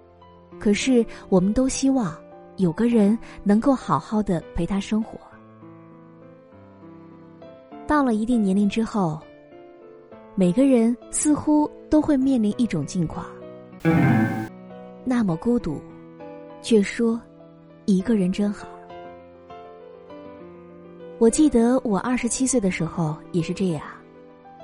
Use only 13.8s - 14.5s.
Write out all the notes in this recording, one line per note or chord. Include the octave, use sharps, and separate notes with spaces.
E3
F2
C#3
C3
A2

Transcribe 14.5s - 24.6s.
那么孤独，却说一个人真好。我记得我二十七岁的时候也是这样，